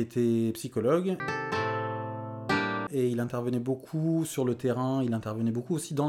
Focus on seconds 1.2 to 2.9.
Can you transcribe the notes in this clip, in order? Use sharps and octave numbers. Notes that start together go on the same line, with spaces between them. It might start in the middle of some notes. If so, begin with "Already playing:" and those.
Already playing: C3 D#3 G4
A4
A2 A3 C4 A4
A2 G3 A#3 D4 G4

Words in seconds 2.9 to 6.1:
et il intervenait beaucoup sur le terrain. Il intervenait beaucoup aussi dans